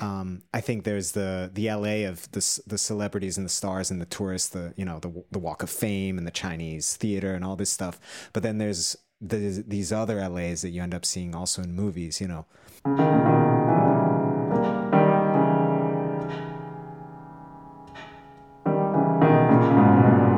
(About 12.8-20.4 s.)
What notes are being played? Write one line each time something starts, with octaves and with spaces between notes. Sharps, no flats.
C#3
D#3
A#2 C#3
B2 D#3
E3
G3
C#3 E3
G3 A#3
D#3 G3
C#3 E3
D#3 G3
C#3 E3
B2 D#3
A#2 C#3
C#3
G#2 B2
B2
G2 A#2